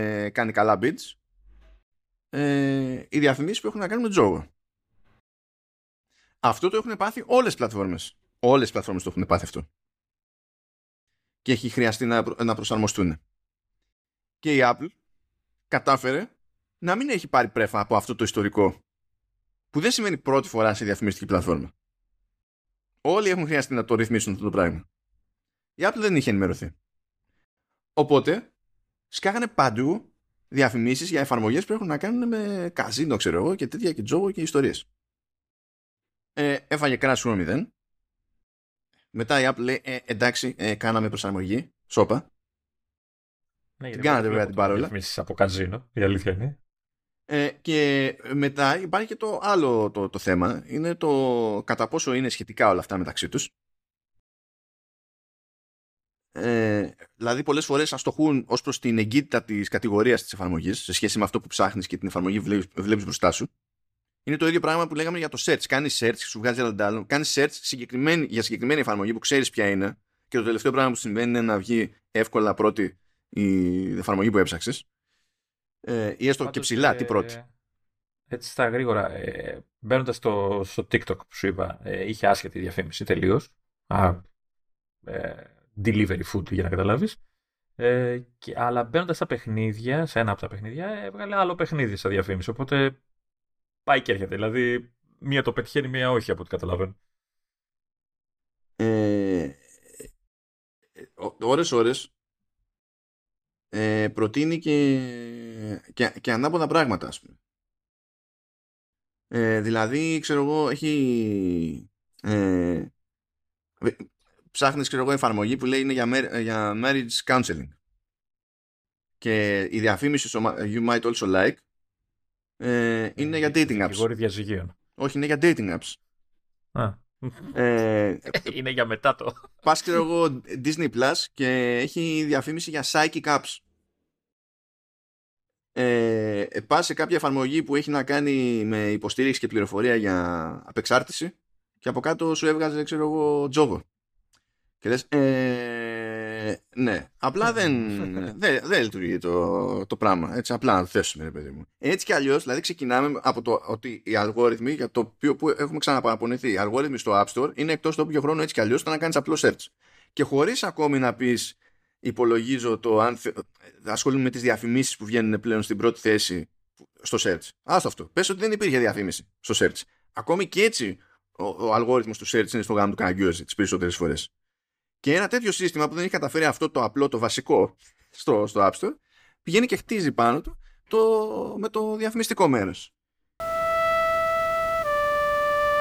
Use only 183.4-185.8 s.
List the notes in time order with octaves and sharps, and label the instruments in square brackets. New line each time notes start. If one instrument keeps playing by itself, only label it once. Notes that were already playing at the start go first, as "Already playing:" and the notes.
Already playing: [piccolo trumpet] E5
D5